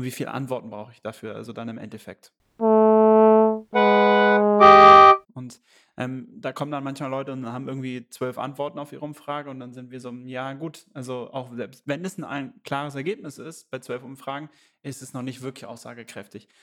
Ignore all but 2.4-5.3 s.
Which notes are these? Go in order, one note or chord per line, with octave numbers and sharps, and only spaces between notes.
A3
G#3 B4 F#5
G4 D#5 D6